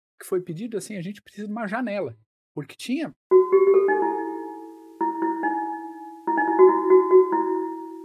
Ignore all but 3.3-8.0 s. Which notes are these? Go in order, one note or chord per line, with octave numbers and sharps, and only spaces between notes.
F#4
G4
G4
A4
D#4
E4
E4
E4
D#4
E4
D#4
E4
F#4
E4
F#4
F#4
E4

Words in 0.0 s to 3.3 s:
que foi pedido assim, a gente precisa de uma janela, porque tinha